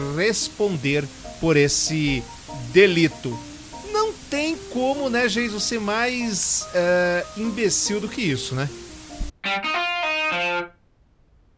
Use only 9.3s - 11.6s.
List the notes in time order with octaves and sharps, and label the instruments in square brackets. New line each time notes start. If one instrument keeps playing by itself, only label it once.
[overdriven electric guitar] G3
D#4
F4
D#4
F3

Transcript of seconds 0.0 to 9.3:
responder por esse delito. Não tem como, né, Geiso, ser mais uh, imbecil do que isso, né?